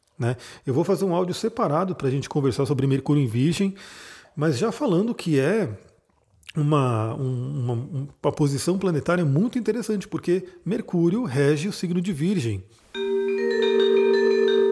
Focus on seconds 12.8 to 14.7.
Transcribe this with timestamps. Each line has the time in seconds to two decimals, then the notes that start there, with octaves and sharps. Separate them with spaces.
12.94 A#3 G4
13.29 A#3
13.38 A#4
13.51 A4
13.62 A#3 G4
13.80 G4
13.97 A#3
14.14 A4
14.31 A#3 A4
14.48 G4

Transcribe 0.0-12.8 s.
Né? Eu vou fazer um áudio separado para a gente conversar sobre Mercúrio em Virgem, mas já falando que é uma, uma, uma posição planetária muito interessante, porque Mercúrio rege o signo de Virgem.